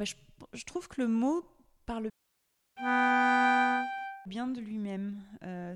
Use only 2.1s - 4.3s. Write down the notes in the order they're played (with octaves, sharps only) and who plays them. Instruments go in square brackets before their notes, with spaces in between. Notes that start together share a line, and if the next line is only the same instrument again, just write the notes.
[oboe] B3 [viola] G5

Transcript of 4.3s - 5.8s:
bien de lui-même. Euh,